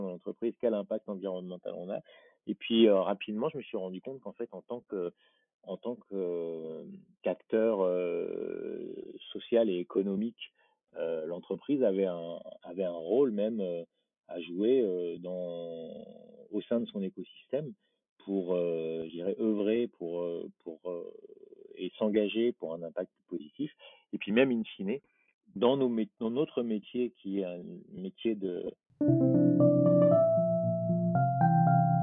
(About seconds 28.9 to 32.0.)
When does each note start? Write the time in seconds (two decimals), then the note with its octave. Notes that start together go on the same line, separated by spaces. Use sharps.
29.01 D4
29.08 C3 E4
29.21 C4
29.34 F3 D4
29.60 C3 D5
29.86 F3 D5
30.02 D5
30.11 A#2 E5
30.37 F3
30.63 A#2
30.89 F3
31.15 C3 F5
31.41 E3 G5
31.67 C3 F5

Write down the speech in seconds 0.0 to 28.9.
dans l'entreprise, quel impact environnemental on a. Et puis euh, rapidement, je me suis rendu compte qu'en fait, en tant que en tant qu'acteur euh, social et économique euh, l'entreprise avait un, avait un rôle même euh, à jouer euh, dans, au sein de son écosystème pour, dirais, œuvrer pour, pour, et s'engager pour un impact positif. Et puis même, in fine, dans, nos, dans notre métier, qui est un métier de,